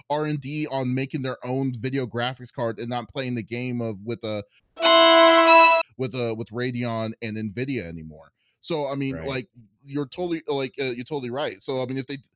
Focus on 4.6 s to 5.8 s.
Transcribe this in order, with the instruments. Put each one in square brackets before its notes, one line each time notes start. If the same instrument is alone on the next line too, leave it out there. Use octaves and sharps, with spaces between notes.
[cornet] E4 [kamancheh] E5 [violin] F#5 C6
[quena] B5 [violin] E6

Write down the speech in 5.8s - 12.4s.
with a with Radeon and Nvidia anymore. So I mean, right. like you're totally like uh, you're totally right. So I mean, if they